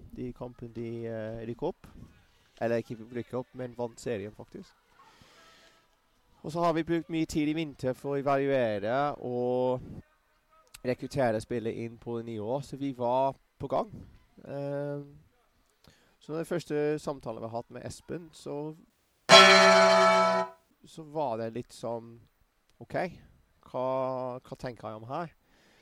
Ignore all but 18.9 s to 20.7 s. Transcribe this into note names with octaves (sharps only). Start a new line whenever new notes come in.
B2 F#3 E5